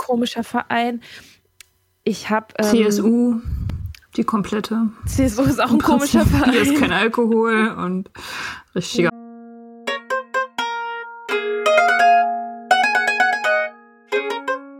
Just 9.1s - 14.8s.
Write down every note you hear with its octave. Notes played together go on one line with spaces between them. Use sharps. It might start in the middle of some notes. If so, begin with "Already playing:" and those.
Already playing: A#3
A#4 C#5
C5
C5
A#4
A#3 F4 G#4
D#5
F5
F#5
F5 G#5
F#5
G#5
F#5
G#5
F#5
G#5
D#5 F#5
C#4 G#4 C5
A#4
C5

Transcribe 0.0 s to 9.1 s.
komischer Verein. Ich habe. Ähm, CSU, die komplette. CSU ist auch ein komischer Verein. Hier ist kein Alkohol und richtiger